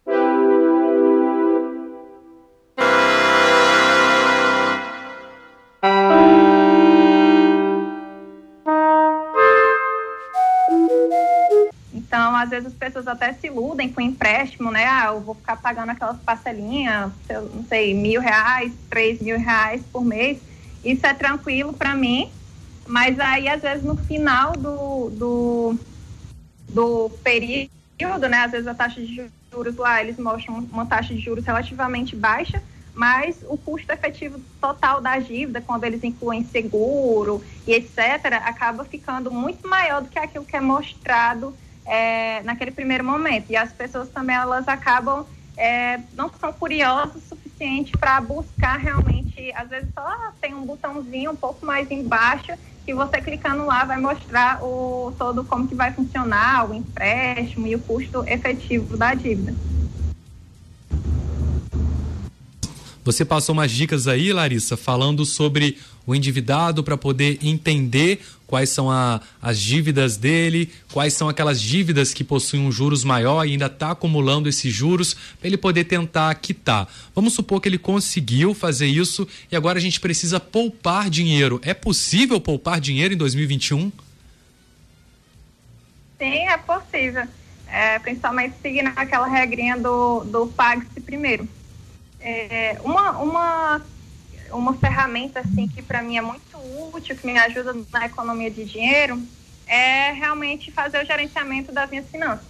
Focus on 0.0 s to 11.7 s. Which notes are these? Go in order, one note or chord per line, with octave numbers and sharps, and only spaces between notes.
C4 E4 G4 B4
G2 E3 A#3 C4 B4
G3 B5
D#4 E4
D#4
A4 C5 D#6
F#5
E4
B4
F5
G#4